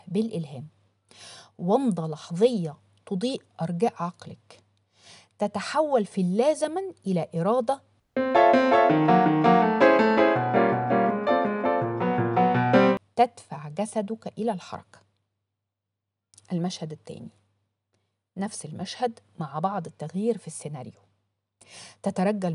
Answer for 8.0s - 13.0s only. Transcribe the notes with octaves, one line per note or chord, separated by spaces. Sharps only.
C4
F4 A4 C#5 E5
C4
F4 A4 C#5 E5
D#3
F#3 A#3
D#3
F#3 A#3
A3
C#4 E4 G#4 C5
A3
C#4 E4 G#4 C5
B2
G3 A#3 C#4 F4
B2
G3 A#3 C#4 F4
G#3
C4 F4 A4 D5
G#3
C4 F4 A4 D5
A#2
F#3 B3
A#2
F#3 B3
B2
G3 C4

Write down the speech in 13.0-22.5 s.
تدفع جسدك إلى الحركة. المشهد الثاني. نفس المشهد مع بعض التغيير في السيناريو. تترجل